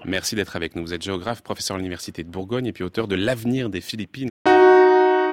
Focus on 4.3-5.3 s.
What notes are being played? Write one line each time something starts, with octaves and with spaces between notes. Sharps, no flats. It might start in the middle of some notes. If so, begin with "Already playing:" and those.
D#4 F#4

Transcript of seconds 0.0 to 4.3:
Merci d'être avec nous. Vous êtes géographe, professeur à l'Université de Bourgogne et puis auteur de L'avenir des Philippines,